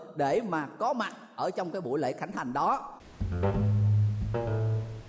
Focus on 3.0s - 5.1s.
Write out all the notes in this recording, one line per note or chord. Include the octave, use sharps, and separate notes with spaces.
F#2
F2
G2
G#2
A2
A#2
A2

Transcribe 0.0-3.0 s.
để mà có mặt ở trong cái buổi lễ khánh thành đó.